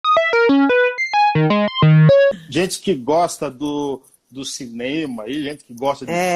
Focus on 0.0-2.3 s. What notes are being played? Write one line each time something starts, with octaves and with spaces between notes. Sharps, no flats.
D#6
E5
A#4
C#4
B4
C7
G#5
D#3
G#3
C6
D#3
C#5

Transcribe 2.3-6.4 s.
gente que gosta do, do cinema, e gente que gosta de é.